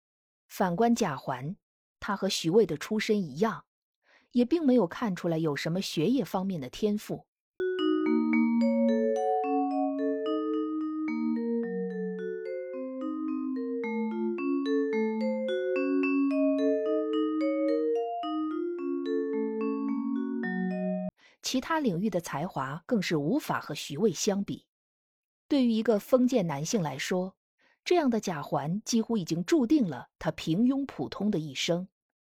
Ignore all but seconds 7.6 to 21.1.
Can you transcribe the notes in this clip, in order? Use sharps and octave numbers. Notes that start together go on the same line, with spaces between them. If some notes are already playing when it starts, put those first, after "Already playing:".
Already playing: F#4
D#4
A#3
A#3
C#5
A4
F#5
C#4
D#5
A4
D#4
D#4
D#4
A#3
A#4
F#3
A4
F#4
C5
C4
D#4
C4
A#4
A3
F4
C#4
A4
A3
C5
F#4
C#4
C#4
D#5
A4
D#4
D#4
C#5
A#4
F5
D#4
F4
C#4
A4
A3
C#4
A#3
F#4
F#3
D#5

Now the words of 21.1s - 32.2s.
其他领域的才华更是无法和徐渭相比。对于一个封建男性来说，这样的贾环几乎已经注定了他平庸普通的一生，